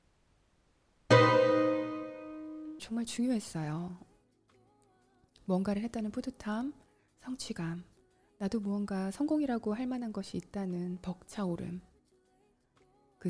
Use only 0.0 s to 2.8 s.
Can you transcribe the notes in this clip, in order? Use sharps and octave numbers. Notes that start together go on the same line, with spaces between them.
D#4 B4 C5